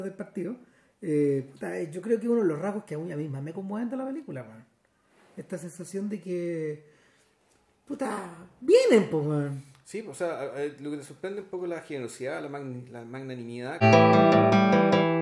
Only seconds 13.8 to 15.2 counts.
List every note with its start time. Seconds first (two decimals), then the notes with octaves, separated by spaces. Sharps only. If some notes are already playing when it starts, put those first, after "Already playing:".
Already playing: A2 G4
13.93 E3
14.13 G3
14.32 A2
14.52 G3
14.72 E3
14.92 E3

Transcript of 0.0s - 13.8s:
del partido, eh, puta, yo creo que uno de los rasgos que a mí misma me conmueven de la película, weón. Esta sensación de que, puta, vienen, pues. Sí, o sea, lo que te sorprende un poco la generosidad, la, magn- la magnanimidad,